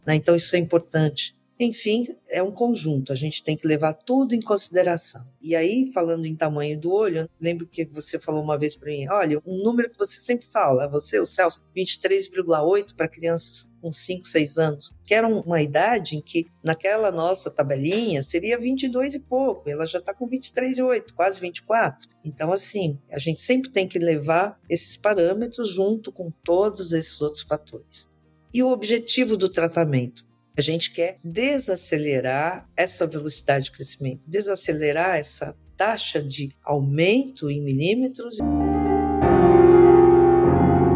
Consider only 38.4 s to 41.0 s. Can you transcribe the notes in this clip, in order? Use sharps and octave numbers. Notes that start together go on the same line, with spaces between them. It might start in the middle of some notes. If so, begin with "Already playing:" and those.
Already playing: D#2 D#3 D4
G4
G#4
G4
C2 C3 F3 G4
F#4
F4
F#4
G#4
G4
F#1 F2 C#3 F3
G#4
G4
F#4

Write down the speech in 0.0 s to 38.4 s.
Né? Então, isso é importante. Enfim, é um conjunto, a gente tem que levar tudo em consideração. E aí, falando em tamanho do olho, lembro que você falou uma vez para mim: olha, um número que você sempre fala, você, o Celso, 23,8 para crianças com 5, 6 anos, que era uma idade em que, naquela nossa tabelinha, seria 22 e pouco, ela já está com 23,8, quase 24. Então, assim, a gente sempre tem que levar esses parâmetros junto com todos esses outros fatores. E o objetivo do tratamento? A gente quer desacelerar essa velocidade de crescimento, desacelerar essa taxa de aumento em milímetros